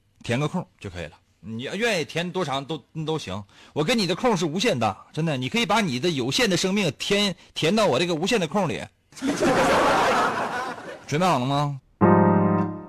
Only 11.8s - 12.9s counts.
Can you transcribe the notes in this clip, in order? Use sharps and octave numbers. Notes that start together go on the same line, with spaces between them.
G#2 F3 G3 D#4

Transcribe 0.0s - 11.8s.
填个空就可以了。你要愿意填多长都都行，我跟你的空是无限大，真的，你可以把你的有限的生命填填到我这个无限的空里。准备好了吗？